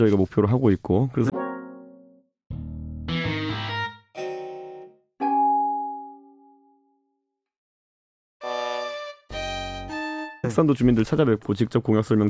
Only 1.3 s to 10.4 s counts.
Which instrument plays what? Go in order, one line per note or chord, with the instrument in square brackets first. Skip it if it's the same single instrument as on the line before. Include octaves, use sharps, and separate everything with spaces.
[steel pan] F#3 A#3 C4 F#4 A#4 C#5
[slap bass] D#1 D#2
[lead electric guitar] E3 [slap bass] B3
[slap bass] G#2 C4 D4 [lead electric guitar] D#3
[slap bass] G#2 [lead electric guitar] E4 G4
[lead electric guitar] A#4
[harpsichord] D3 D#3 F#3 C4
[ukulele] C#4 G4 G5 G#5
[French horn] B2 [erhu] D5
[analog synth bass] F#1 [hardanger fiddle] D#5 G5
[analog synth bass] D#4 [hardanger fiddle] A5